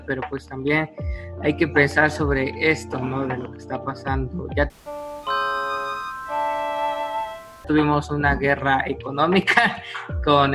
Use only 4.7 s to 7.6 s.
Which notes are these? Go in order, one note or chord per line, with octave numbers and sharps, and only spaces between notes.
D4
C#3 C6 D#6 E6 G6
D4 E5 A5